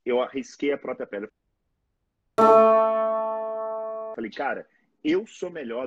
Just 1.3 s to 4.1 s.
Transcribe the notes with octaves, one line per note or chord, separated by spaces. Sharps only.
A3 A4